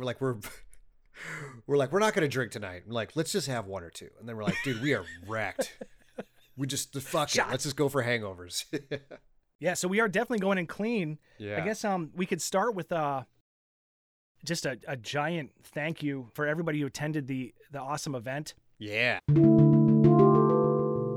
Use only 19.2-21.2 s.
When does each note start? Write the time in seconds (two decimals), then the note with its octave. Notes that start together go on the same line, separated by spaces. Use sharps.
19.28 D3
19.36 E4
19.44 A3
19.59 D3
19.73 A3
19.88 A3
20.04 D3 F4
20.18 A3 G4
20.34 D3 A4
20.50 D3 B4
20.64 D3
20.79 D3
20.95 B2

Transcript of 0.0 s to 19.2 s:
We're like we're we're like we're not gonna drink tonight. Like, let's just have one or two, and then we're like, dude, we are wrecked. We just fuck it. Let's just go for hangovers. Yeah, so we are definitely going in clean. Yeah. I guess um we could start with uh just a, a giant thank you for everybody who attended the the awesome event yeah,